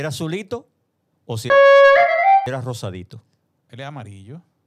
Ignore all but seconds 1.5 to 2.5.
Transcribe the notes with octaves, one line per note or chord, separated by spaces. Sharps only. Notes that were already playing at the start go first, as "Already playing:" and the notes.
Already playing: C#5
F5
E5
F5
G5